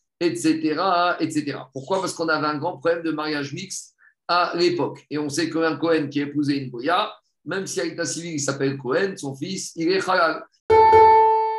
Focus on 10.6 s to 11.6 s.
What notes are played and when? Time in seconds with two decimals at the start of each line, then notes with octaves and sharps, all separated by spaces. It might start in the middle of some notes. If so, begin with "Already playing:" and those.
10.70 A4
10.92 A4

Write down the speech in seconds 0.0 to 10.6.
etc., etc. Pourquoi? Parce qu'on avait un grand problème de mariage mixte à l'époque. Et on sait qu'un Cohen qui a épousé une Goya, même si l'état civil il s'appelle Cohen, son fils, il est halal.